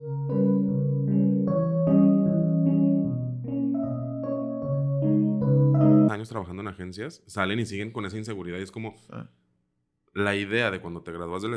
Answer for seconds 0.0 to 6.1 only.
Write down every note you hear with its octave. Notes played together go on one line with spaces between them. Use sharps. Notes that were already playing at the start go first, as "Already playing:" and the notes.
Already playing: C#3 A#4
G3 C#4 B4
C#3
G3 C#4
E3 C#5
G3 C#4 D#5
E3
G3 C#4
B2
A#3 C#4
E5
B2 D#5
A#3 C#4 C#5
C#3 C#5
G#3 D#4
C#3 B4
E5
G#3 D#4 D#5